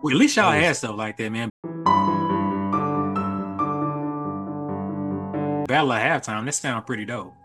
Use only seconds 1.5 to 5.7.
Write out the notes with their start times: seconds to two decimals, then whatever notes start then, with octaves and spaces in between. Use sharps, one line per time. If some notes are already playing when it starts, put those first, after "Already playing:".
1.64 E3
1.85 G2 B5
2.07 E3
2.29 G2
2.51 G2
2.73 D3 D6
2.95 G2
3.16 G2 E6
3.38 G2
3.59 D3 D6
3.81 D3
4.02 D3
4.24 G2
4.47 D3
4.69 G2
4.89 D3
5.11 G2
5.34 D3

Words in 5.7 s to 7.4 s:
Battle at halftime. That sound pretty dope.